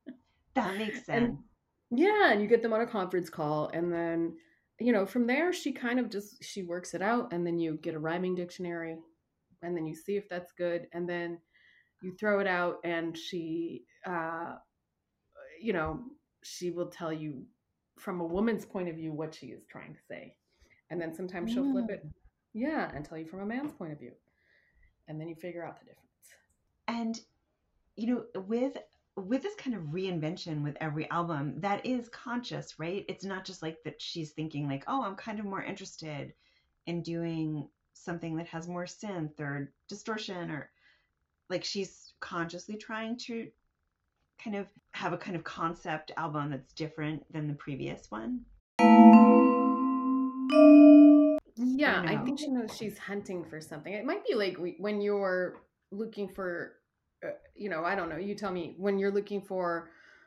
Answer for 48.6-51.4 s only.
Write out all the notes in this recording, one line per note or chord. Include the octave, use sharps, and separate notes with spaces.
A3 A#3 E4 B4 F5
C4
D4 D#5 E5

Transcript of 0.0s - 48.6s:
That makes sense. and, yeah and you get them on a conference call and then you know, from there, she kind of just she works it out, and then you get a rhyming dictionary, and then you see if that's good, and then you throw it out, and she, uh, you know, she will tell you from a woman's point of view what she is trying to say, and then sometimes she'll flip it, mm. yeah, and tell you from a man's point of view, and then you figure out the difference. And you know, with with this kind of reinvention with every album that is conscious right? It's not just like that she's thinking like oh i'm kind of more interested in doing something that has more synth or distortion or like she's consciously trying to kind of have a kind of concept album that's different than the previous one?